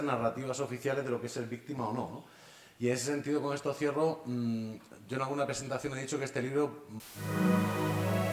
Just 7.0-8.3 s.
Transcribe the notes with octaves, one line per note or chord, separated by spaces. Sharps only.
G#2 D#3 F#3 B4 D#5
G#2 F#3 C#5 E5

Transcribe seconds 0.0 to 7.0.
narrativas oficiales de lo que es ser víctima o no. ¿no? Y en ese sentido, con esto cierro, mm, yo en alguna presentación he dicho que este libro